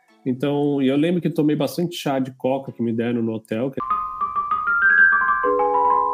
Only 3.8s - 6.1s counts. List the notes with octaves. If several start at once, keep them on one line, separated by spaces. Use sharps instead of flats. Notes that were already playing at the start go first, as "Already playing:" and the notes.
Already playing: C6 D6
D#6
D6
D6
D#6
F6
G6
G#6
G6
D6
C6
D6
D4 G#4 B4 C6
G#5
B5
B5
C6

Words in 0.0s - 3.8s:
Então, eu lembro que tomei bastante chá de coca que me deram no hotel que